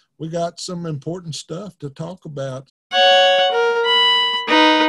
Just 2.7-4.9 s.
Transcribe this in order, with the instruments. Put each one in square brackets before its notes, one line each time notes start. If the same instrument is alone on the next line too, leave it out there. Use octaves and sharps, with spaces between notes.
[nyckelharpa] C#5 F#5
A#4
B5
D#4 B4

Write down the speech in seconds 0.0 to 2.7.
we got some important stuff to talk about.